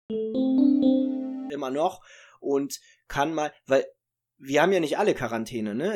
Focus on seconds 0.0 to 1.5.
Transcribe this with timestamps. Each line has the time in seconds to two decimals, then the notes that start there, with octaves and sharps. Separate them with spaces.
0.10 A3
0.35 C4
0.58 D4
0.82 C4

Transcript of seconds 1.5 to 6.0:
immer noch und kann mal, weil wir haben ja nicht alle Quarantäne, ne?